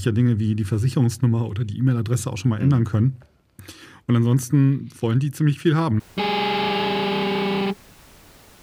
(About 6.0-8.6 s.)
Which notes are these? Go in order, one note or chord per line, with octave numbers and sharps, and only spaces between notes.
G3 G#4